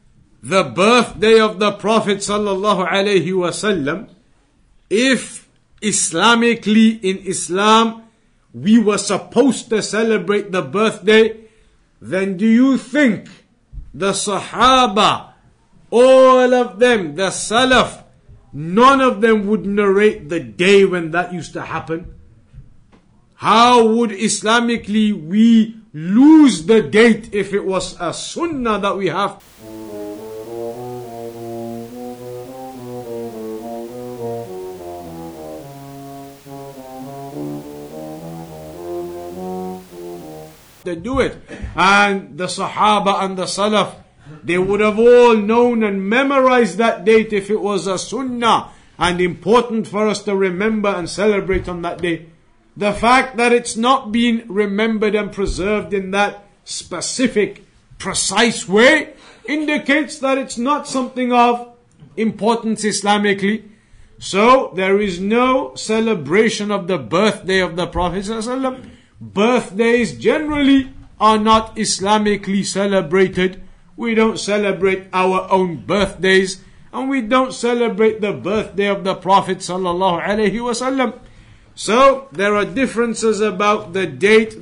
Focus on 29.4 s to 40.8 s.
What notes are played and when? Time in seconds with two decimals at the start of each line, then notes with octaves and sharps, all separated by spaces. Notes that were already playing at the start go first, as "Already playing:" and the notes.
29.58 A2 A3
29.87 G#2 G#3
30.15 A2 A3
30.44 A#2 A#3
30.73 B2 B3
31.01 A#2 A#3
31.30 A#2 A#3
31.88 B2 B3
32.15 B2 B3
32.45 C3 C4
32.73 B2 B3
33.02 A#2 A#3
33.30 A2 A3
33.58 A#2 A#3
33.88 B2 B3
34.16 A#2 A#3
34.44 F#2 F#3
34.73 F2 F3
35.02 E2 E3
35.31 D#2 D#3
35.59 C#3
36.46 C#3
36.73 C3
37.02 C#3
37.31 D2 D3
37.60 D2 D3
37.88 D#2 D#3
38.16 E2 E3
38.45 D#2 D#3
38.73 F2 F3
39.02 F2 F3
39.31 F#2 F#3
39.88 F2 F3
40.17 D#2 D#3